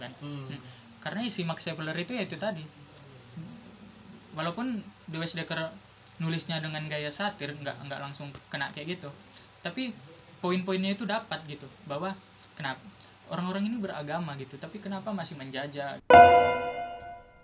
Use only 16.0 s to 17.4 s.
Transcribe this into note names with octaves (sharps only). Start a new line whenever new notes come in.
B4 F5